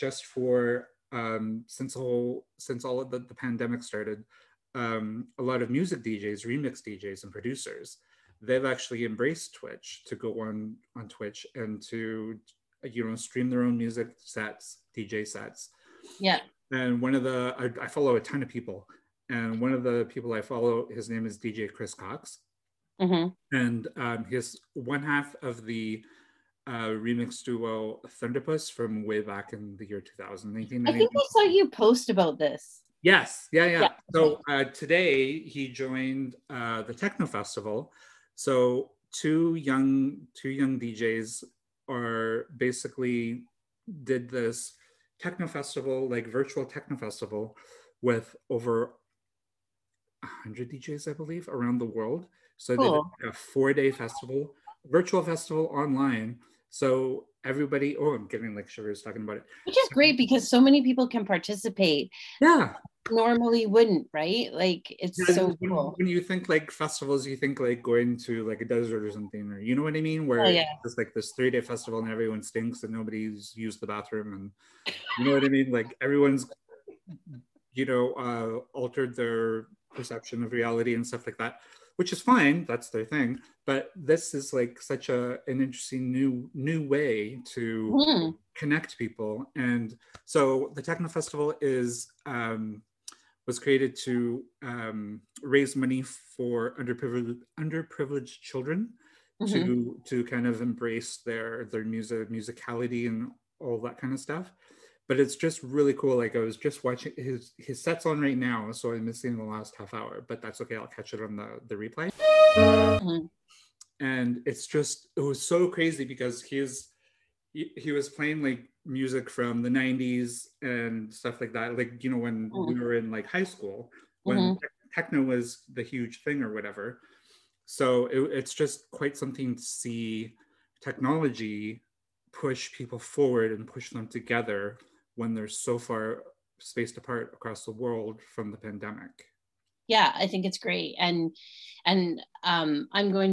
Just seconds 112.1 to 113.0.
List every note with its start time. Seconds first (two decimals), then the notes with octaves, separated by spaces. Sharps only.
112.21 D#5 D#6
112.57 F#2 A3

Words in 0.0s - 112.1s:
just for um since all since all of the, the pandemic started um a lot of music djs remix djs and producers they've actually embraced twitch to go on on twitch and to you know stream their own music sets dj sets. Yeah. And one of the I, I follow a ton of people and one of the people i follow his name is dj chris cox. Hmm and um, he's one half of the uh, remix duo thunderpuss from way back in the year 2000 i think i saw you post about this. Yes. Yeah yeah, Yeah. so uh, today he joined uh, the techno festival. So two young two young djs are basically did this techno festival like virtual techno festival with over 100 djs i believe around the world. So Cool. they did a four day festival virtual festival online. So everybody oh i'm getting like shivers talking about it. Which is great because so many people can participate. Yeah. Normally wouldn't right? Like it's Yeah, so when, cool. when you think like festivals, you think like going to like a desert or something, or you know what I mean, where Oh, yeah. it's like this three day festival and everyone stinks and nobody's used the bathroom, and you know what I mean. Like everyone's, you know, uh, altered their perception of reality and stuff like that, which is fine. That's their thing. But this is like such a an interesting new new way to Hmm. connect people. And so the Techno Festival is um, was created to um, raise money for underprivileged underprivileged children Mhm. to to kind of embrace their their music musicality and all that kind of stuff. But it's just really cool. Like I was just watching his his sets on right now, so I'm missing the last half hour, but that's okay. I'll catch it on the the replay